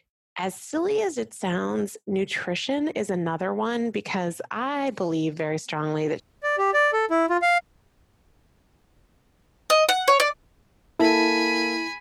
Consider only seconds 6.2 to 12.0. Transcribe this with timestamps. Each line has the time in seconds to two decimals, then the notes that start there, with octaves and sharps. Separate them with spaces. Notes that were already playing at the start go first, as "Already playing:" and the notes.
6.43 D5
6.58 G4
6.74 D5
6.93 A4
7.10 E4
7.30 F4
7.42 F5
9.70 D#5
9.89 F#5
10.08 C#5
10.20 D5
10.99 A#3 E4 A4 G#5 B5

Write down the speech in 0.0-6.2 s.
as silly as it sounds, nutrition is another one because I believe very strongly that